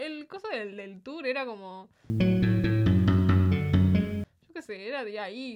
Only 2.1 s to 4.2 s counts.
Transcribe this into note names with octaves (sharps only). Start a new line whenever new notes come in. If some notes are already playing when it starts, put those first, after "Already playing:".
Already playing: A2
F#3
A2
A2
F#2
F#2
F#2
D3
F#2
G#3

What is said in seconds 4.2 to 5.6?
yo qué sé, era de ahí,